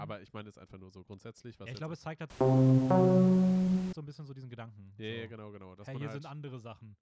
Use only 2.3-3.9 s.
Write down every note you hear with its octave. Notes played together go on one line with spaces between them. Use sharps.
C3
F#3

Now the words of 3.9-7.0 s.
so ein bisschen so diesen Gedanken. ja, so. ja, genau, genau. Dass Hey, hier halt, sind andere Sachen.